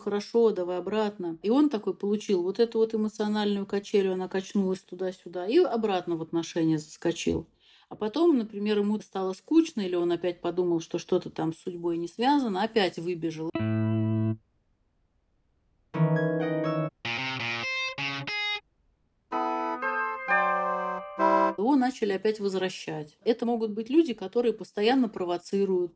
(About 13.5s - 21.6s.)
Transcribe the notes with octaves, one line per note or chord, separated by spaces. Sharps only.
A2 E4
D#3 E3 C#4
G#6
D#5 F#5 G5
C#5 E6
A#2
C3
A#2
C5
C#3
G#4
B3 E4 A4 B5
A4 C5
F#3 C5 D5 G5
G3 E4 C5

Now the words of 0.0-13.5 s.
хорошо, давай обратно. И он такой получил вот эту вот эмоциональную качелю, она качнулась туда-сюда, и обратно в отношения заскочил. А потом, например, ему стало скучно, или он опять подумал, что что-то там с судьбой не связано, опять выбежал,